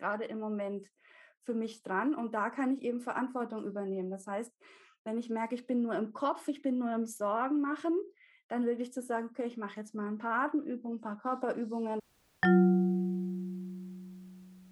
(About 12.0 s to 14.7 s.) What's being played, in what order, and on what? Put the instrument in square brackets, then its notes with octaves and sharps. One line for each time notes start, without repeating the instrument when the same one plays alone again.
[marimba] F#3 F4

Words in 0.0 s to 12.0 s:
gerade im Moment für mich dran? Und da kann ich eben Verantwortung übernehmen. Das heißt, wenn ich merke, ich bin nur im Kopf, ich bin nur im Sorgen machen, dann wirklich zu sagen, okay, ich mache jetzt mal ein paar Atemübungen, ein paar Körperübungen,